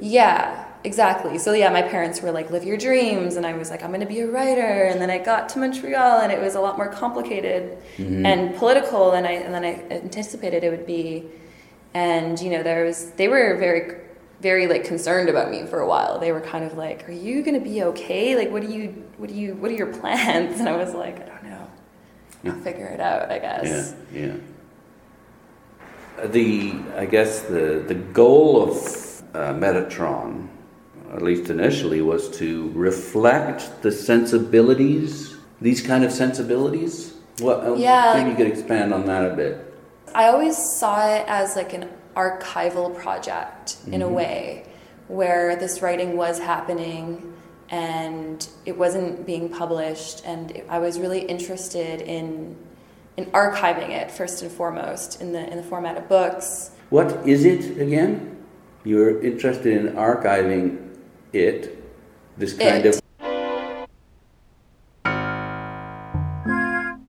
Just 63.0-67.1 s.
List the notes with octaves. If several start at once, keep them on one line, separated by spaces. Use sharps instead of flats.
C4 D4 F4 B4
G#1 F6 C#7
F2 D3
A3 C4 F4 G#6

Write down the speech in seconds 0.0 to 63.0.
Yeah, exactly. So yeah, my parents were like, "Live your dreams," and I was like, "I'm going to be a writer." And then I got to Montreal, and it was a lot more complicated mm-hmm. and political than I than I anticipated it would be. And you know, there was they were very very like concerned about me for a while. They were kind of like, "Are you going to be okay? Like, what do you what do you what are your plans?" And I was like, "I don't know. I'll figure it out, I guess." Yeah, yeah. The I guess the the goal of uh, Metatron, at least initially, was to reflect the sensibilities, these kind of sensibilities. What? Yeah, Maybe like- you could expand on that a bit. I always saw it as like an archival project in a mm-hmm. way where this writing was happening and it wasn't being published and it, I was really interested in in archiving it first and foremost in the in the format of books. What is it again? You're interested in archiving it, this kind It.